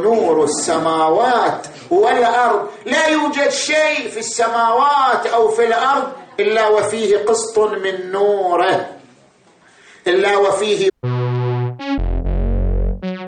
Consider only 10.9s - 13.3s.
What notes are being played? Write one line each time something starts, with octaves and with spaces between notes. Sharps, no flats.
B2
C#4
F1
F#1
F#3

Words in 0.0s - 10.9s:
نور السماوات والأرض. لا يوجد شيء في السماوات أو في الأرض إلا وفيه قسط من نوره. إلا وفيه